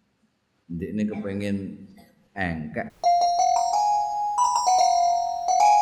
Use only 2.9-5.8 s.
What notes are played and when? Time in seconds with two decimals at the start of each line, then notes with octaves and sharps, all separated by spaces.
3.04 F5
3.21 F5
3.39 F#5
3.56 A#5
3.73 G#5
4.38 B5
4.44 A#5
4.56 A#5
4.67 F#5
4.78 F5
5.48 F#5
5.60 G#5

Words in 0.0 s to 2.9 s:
ndekne kepengin engkek